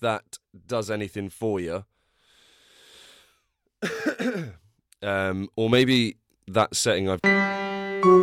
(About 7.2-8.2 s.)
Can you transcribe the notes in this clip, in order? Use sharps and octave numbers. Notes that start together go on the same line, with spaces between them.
G3 B6
F#3 C#6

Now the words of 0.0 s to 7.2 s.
that does anything for you. um, or maybe that setting I've